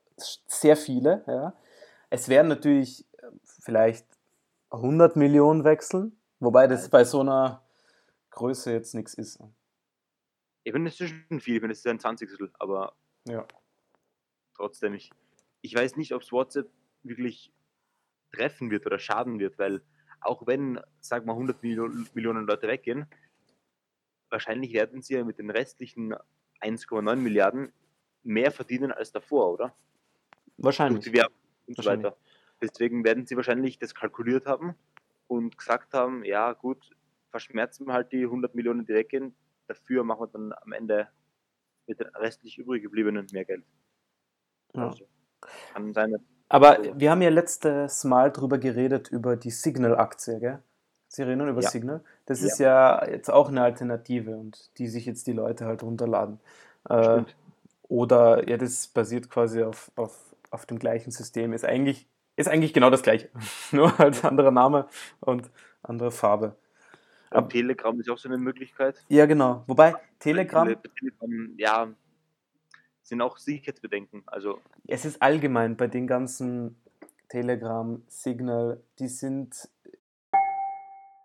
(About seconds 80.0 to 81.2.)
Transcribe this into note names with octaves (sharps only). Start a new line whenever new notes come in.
G5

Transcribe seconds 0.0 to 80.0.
sehr viele. Ja. Es werden natürlich äh, vielleicht 100 Millionen wechseln, wobei das bei so einer Größe jetzt nichts ist. Ich finde, das ist schon viel, ich finde, das ist ein 20 aber Ja. trotzdem, ich, ich weiß nicht, ob es WhatsApp wirklich treffen wird oder schaden wird, weil auch wenn, sag mal, 100 Millionen, Leute weggehen, wahrscheinlich werden sie ja mit den restlichen 1,9 Milliarden mehr verdienen als davor, oder? Durch Wahrscheinlich. die, und so weiter. Deswegen werden sie wahrscheinlich das kalkuliert haben und gesagt haben, ja gut, verschmerzen wir halt die 100 Millionen, die weggehen, dafür machen wir dann am Ende mit den restlich übrig gebliebenen mehr Geld. Ja. Also, kann sein, Aber wir haben ja letztes Mal drüber geredet, über die Signal-Aktie, gell? Sie erinnern über Ja. Signal? Das Ja. ist ja jetzt auch eine Alternative und die sich jetzt die Leute halt runterladen. Äh, oder, ja, das basiert quasi auf, auf, auf dem gleichen System. Ist eigentlich, ist eigentlich genau das gleiche. Nur halt anderer Name und andere Farbe. Und Telegram ist auch so eine Möglichkeit. Ja, genau. Wobei Telegram, Tele- Telegram, ja, sind auch Sicherheitsbedenken. Also, es ist allgemein bei den ganzen Telegram, Signal, die sind,